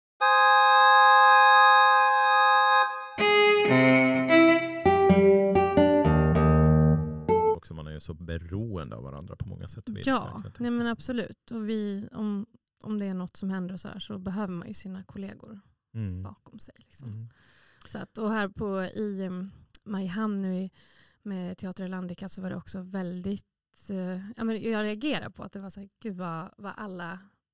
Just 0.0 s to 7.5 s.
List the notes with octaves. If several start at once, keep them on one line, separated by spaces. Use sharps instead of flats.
C5 G#5 D#6
G#4
C3
E4
G4
G3
G4
D4
D#2
D#2
A4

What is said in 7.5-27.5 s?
också. Man är ju så beroende av varandra på många sätt och vis. Ja, nej men absolut. Och vi, om, om det är något som händer så här så behöver man ju sina kollegor mm. bakom sig. Liksom. Mm. Så att, och här på, i um, Mariehamn nu med Teater Landica så var det också väldigt Eh, ja, men jag reagerar på att det var så här, gud vad, vad alla